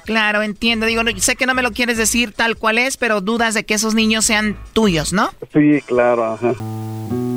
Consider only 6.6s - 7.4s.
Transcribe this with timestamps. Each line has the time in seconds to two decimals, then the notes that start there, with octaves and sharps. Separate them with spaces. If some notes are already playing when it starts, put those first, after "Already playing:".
Already playing: A2
7.10 B2